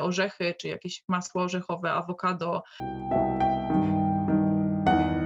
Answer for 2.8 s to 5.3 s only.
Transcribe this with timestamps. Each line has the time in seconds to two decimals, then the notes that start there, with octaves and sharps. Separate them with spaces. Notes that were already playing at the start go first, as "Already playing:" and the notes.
Already playing: C2 B2 G5
3.11 C2 B2 E5
3.40 G5
3.70 G2 D#3
4.28 G2 D#3
4.86 E2 D#3 F#5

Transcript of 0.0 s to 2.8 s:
orzechy, czy jakieś masło orzechowe, awokado,